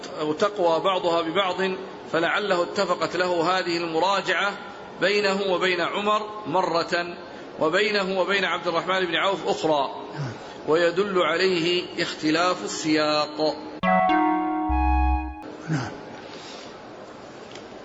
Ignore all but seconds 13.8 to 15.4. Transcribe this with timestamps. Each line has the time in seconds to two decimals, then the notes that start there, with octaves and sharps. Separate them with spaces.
13.83 F#3 E5 F#5 C#6
14.09 D#4 F4
14.69 C2 G#5